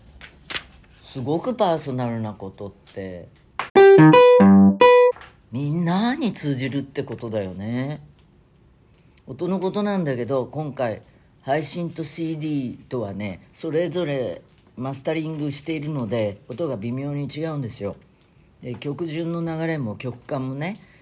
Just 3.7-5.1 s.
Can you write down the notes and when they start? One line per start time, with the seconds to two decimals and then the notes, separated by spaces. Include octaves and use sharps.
3.77 G4
3.98 D#3
4.13 B4
4.40 G2
4.81 B4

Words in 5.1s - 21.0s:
みんなに通じるってことだよね。音のことなんだけど今回 配信と CD とはねそれぞれ マスタリングしているので音が微妙に違うんですよ。で曲順の流れも曲間もね